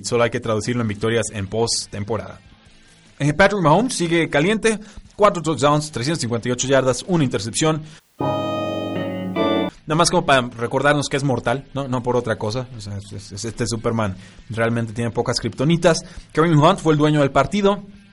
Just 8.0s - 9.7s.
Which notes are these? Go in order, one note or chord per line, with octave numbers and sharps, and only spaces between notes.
F#1 G#2 C#3 D#5
F#3
F#2 A3 D4 E4 D6